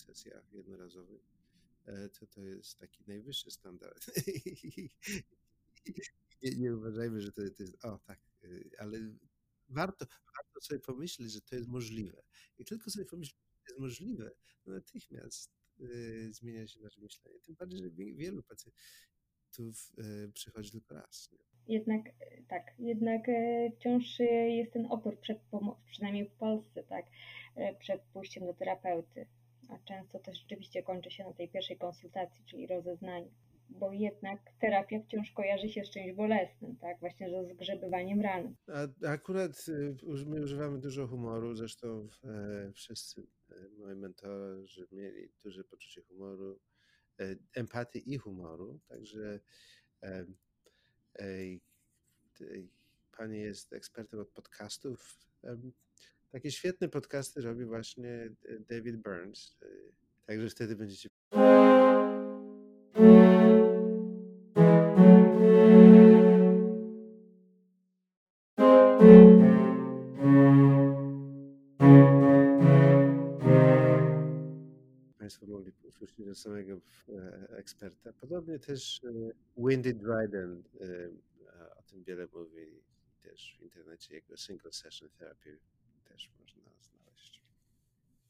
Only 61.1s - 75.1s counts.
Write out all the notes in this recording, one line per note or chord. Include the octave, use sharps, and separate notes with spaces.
G#3 C4
F#3 A3
E3 G#3
F#3 A3
F#3 A3
G#3 C4
F#3 A3
C3
C#3
C#3 E3
C#3
C#3 E3
C3 D#3